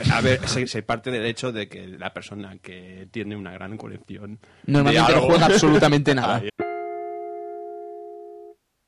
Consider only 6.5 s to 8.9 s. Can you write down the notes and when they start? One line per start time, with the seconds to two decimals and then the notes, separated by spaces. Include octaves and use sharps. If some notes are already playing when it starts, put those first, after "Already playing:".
6.60 F4 G#4 F5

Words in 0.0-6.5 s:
A ver, se, se parte del hecho de que la persona que tiene una gran colección. Normalmente no juega absolutamente nada. Ahí